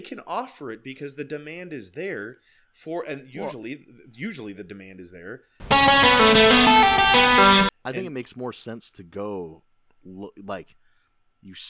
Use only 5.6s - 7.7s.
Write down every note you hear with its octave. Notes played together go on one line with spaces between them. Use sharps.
C#4
C#4
B3
A3
A3
B3
A4
G4
G4
B3
G3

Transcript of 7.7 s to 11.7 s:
I think And- it makes more sense to go lo- like you